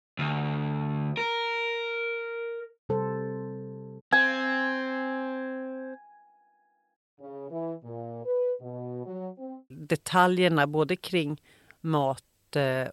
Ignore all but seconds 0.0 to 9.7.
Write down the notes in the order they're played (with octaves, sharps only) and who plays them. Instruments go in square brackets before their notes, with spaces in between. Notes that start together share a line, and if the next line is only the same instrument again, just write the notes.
[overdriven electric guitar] D2
A#4
[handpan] C3 G3 A4 C5
[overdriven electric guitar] C4 [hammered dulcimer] G#5
[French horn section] C#3
E3
A#2
B4
B2
F#3
C4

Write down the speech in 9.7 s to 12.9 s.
detaljerna både kring mat eh,